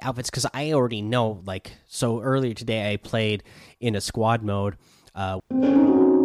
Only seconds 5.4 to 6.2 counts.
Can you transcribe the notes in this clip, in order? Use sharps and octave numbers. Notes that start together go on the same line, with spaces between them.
C4
C#4
D#4
F#4